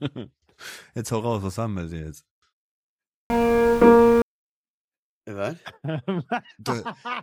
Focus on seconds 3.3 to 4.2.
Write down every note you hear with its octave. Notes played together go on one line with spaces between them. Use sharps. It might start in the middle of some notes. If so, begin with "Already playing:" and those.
Already playing: A#3
A#3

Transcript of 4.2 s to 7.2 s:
Was?